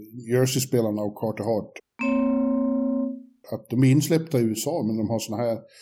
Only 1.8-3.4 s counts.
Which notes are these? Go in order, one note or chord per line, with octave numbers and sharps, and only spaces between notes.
A#3 C4 C#5